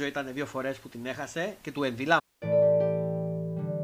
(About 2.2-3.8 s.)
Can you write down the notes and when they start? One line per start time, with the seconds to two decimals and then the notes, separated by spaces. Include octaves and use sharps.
2.42 A2 E3 A3 D5
2.52 A4
2.62 G4
2.80 G4
3.56 D3 G3